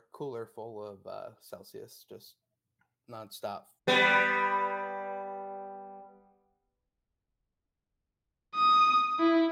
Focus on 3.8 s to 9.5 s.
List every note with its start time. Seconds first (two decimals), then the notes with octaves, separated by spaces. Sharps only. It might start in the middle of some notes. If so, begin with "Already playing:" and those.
3.87 G3 B3
8.56 D#6
9.19 E4